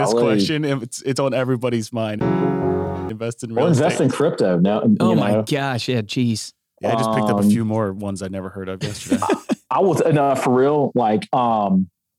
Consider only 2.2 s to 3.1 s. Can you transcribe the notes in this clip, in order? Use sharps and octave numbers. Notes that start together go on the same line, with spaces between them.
C#3 E3 F#3
C#3
F#2
C#3